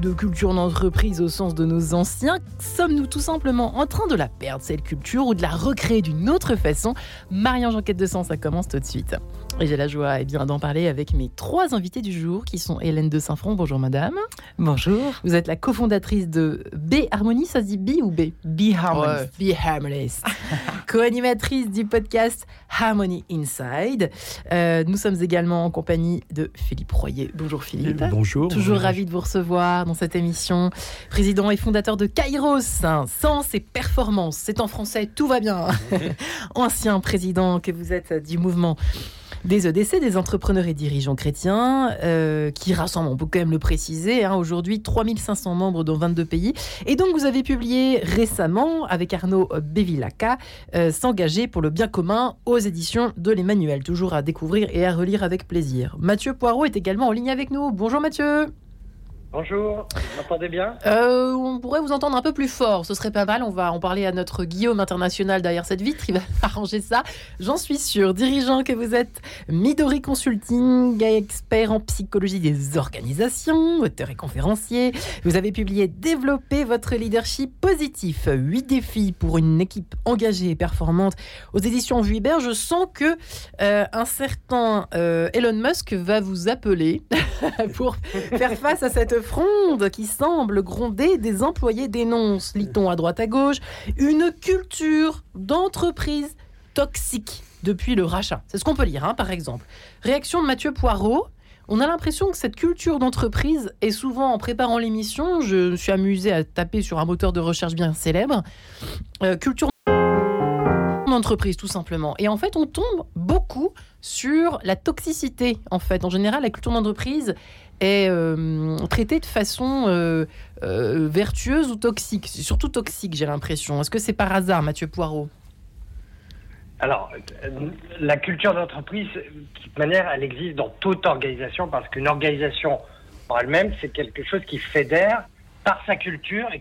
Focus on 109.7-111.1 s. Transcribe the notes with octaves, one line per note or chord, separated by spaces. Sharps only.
F2 G#4 C5
G3
D3
G#4
F2 G4 A#4